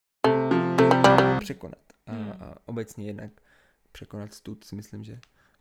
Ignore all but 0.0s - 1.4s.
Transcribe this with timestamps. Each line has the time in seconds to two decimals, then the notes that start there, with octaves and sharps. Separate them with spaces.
0.24 C3 A3
0.51 F3
0.78 C3 A3
0.91 G3
1.04 C2 G3
1.18 G3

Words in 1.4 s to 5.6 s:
překonat. A, hmm. a obecně jednak překonat stud si myslím, že